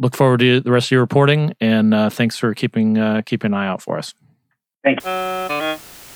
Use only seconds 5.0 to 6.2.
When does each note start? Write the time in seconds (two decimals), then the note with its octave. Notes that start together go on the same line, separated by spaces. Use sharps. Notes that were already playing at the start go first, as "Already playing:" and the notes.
5.05 F#3
5.49 D3
5.60 D#3